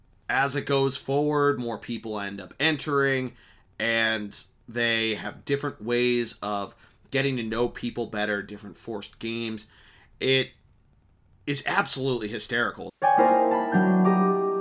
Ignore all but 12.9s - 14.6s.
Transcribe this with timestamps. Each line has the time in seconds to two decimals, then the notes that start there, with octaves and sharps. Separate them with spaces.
13.02 C#5 D5 G5 G#5
13.17 A#3 D#4 E4 A#4 C5 D#5
13.51 A5 B5
13.72 F#3 D4 G6
14.05 G4 D#5 A#5 D6